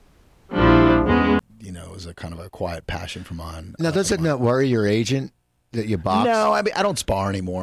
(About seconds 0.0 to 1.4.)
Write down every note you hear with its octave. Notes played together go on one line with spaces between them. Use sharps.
A#1 F3 G3 D4 E4
E2 G#3 B3 C#4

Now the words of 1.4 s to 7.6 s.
you know is a kind of a quiet passion for mine. now uh, does of it not worry your agent that you box? No, I mean I don't spar anymore.